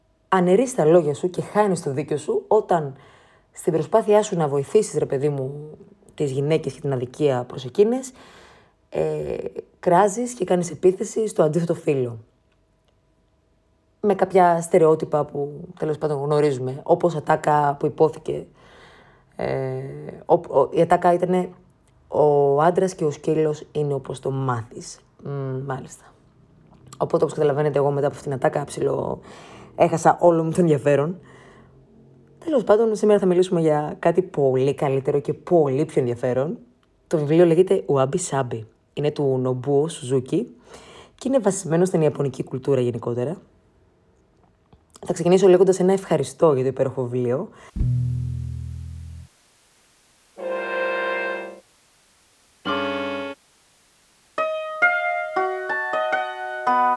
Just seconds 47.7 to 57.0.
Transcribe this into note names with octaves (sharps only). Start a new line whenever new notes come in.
E2 B2
A2 G3 F4 A#4 C5
G2 C#4 G#4 A4 C6 D6 F6 F#7
D#5
F5
F#4
A5
D#5
F#5
B3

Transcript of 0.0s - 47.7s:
αναιρείς τα λόγια σου και χάνεις το δίκιο σου όταν στην προσπάθειά σου να βοηθήσεις, ρε παιδί μου, τις γυναίκες και την αδικία προς εκείνες, ε, κράζεις και κάνεις επίθεση στο αντίθετο φύλλο. Με κάποια στερεότυπα που τέλος πάντων γνωρίζουμε, όπως ατάκα που υπόθηκε. Ε, η ατάκα ήταν ο άντρας και ο σκύλος είναι όπως το μάθεις. μάλιστα. Οπότε όπως καταλαβαίνετε εγώ μετά από αυτήν την ατάκα ψηλό έχασα όλο μου το ενδιαφέρον. Τέλος πάντων, σήμερα θα μιλήσουμε για κάτι πολύ καλύτερο και πολύ πιο ενδιαφέρον. Το βιβλίο λέγεται Wabi Sabi. Είναι του Nobuo Suzuki και είναι βασισμένο στην Ιαπωνική κουλτούρα γενικότερα. Θα ξεκινήσω λέγοντας ένα ευχαριστώ για το υπέροχο βιβλίο